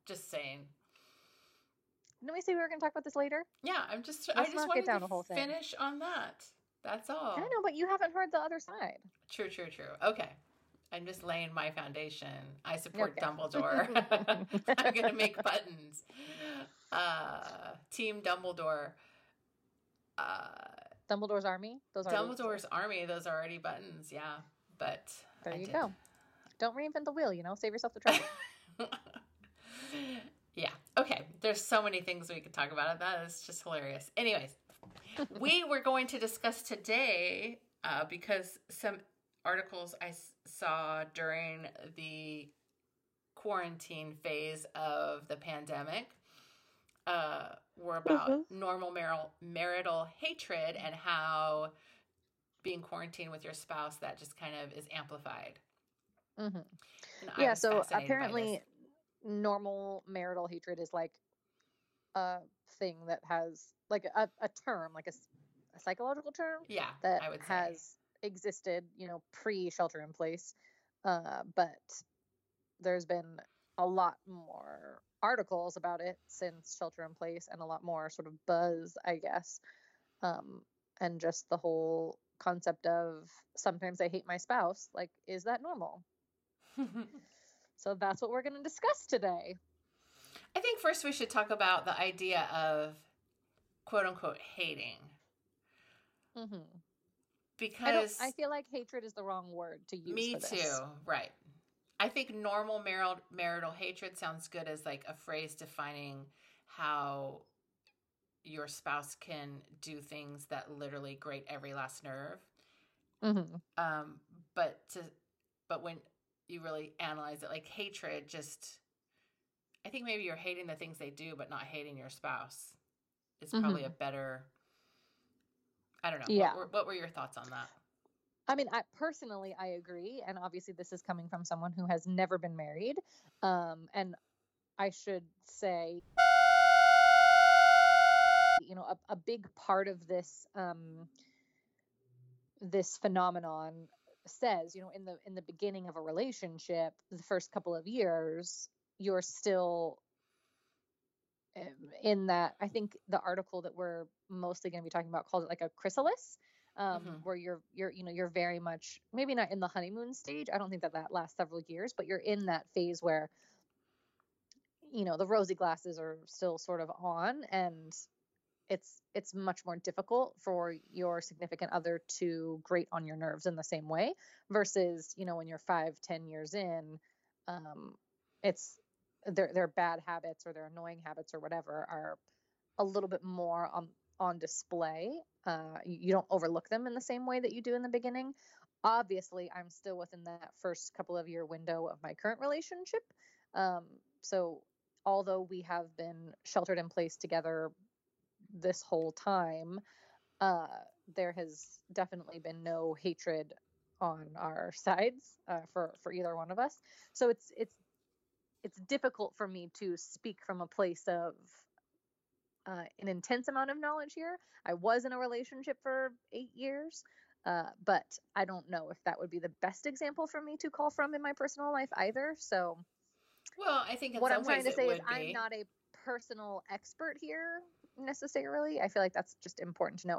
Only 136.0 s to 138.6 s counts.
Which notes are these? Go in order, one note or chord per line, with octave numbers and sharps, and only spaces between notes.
F5 F#5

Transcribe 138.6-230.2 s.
you know, a, a big part of this um, this phenomenon says, you know, in the in the beginning of a relationship, the first couple of years, you're still um, in that. I think the article that we're mostly going to be talking about called it like a chrysalis um, Mhm. where you're you're you know you're very much maybe not in the honeymoon stage. I don't think that that lasts several years, but you're in that phase where you know the rosy glasses are still sort of on, and it's it's much more difficult for your significant other to grate on your nerves in the same way versus you know when you're five ten years in, um, it's their their bad habits or their annoying habits or whatever are a little bit more on on display. Uh, you, don't overlook them in the same way that you do in the beginning. Obviously, I'm still within that first couple of year window of my current relationship. Um, so, although we have been sheltered in place together this whole time, uh, there has definitely been no hatred on our sides uh, for for either one of us. So it's it's it's difficult for me to speak from a place of uh, an intense amount of knowledge here. I was in a relationship for eight years, uh, but I don't know if that would be the best example for me to call from in my personal life either. So, Well, I think in what I'm trying to say is, would I'm not a personal expert here necessarily. I feel like that's just important to know.